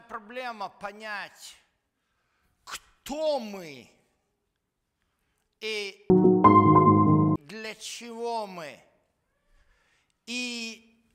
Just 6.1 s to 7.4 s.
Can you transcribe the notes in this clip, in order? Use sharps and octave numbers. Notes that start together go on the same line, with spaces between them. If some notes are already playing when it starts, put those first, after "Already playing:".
Already playing: D#3 F#3
F#3
G#2 C6
D#3
C6
G#2
D#3